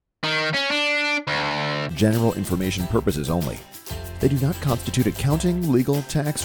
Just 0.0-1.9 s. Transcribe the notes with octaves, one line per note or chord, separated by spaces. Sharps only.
D#3
C#4
D4
D2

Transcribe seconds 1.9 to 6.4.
general information purposes only. They do not constitute accounting, legal, tax,